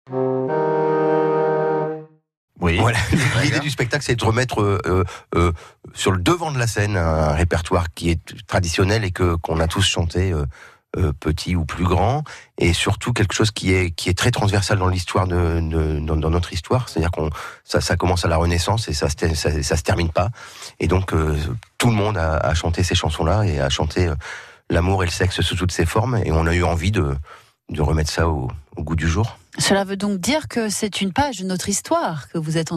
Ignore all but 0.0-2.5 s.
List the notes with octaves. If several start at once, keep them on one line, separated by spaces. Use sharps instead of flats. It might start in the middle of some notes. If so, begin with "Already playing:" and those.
C3 F#3
D#3 E3 G3 D#4